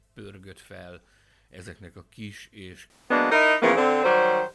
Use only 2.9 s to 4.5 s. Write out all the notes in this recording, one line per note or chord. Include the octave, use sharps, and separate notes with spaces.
F#3 G#3 A#3 B3 D4
D#4 E4 A#4 D#5
C#3 E3 F3 A#3 B3
D3 C4
D#3 F#3 G3 C5